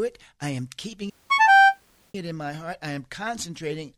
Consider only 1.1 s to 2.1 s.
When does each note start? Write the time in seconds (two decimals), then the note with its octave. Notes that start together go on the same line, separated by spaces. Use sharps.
1.31 C#6
1.39 A5
1.48 G5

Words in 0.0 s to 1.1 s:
it. I am keeping